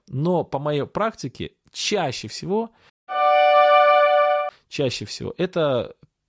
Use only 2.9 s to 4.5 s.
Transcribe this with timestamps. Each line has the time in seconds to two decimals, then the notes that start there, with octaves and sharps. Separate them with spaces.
3.12 D5 F#5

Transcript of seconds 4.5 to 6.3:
чаще всего это